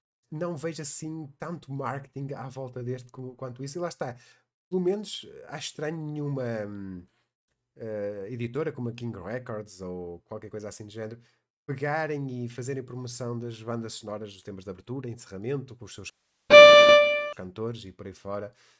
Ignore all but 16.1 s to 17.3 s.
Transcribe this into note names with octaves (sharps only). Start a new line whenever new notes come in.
D5